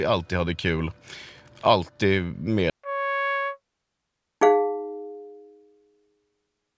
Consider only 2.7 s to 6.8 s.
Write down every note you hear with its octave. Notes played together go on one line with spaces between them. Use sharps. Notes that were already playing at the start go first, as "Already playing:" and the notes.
C#5
D#4 G#4 F5